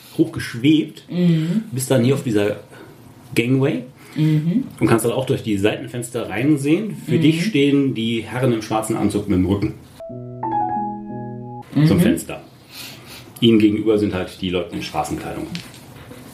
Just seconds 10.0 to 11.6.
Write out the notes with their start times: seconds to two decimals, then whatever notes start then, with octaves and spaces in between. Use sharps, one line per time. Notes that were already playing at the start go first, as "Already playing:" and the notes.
Already playing: E5
10.09 B2
10.43 E4 A5
10.52 G#5
10.60 F#5
10.69 G#5
10.76 G#3
11.09 B2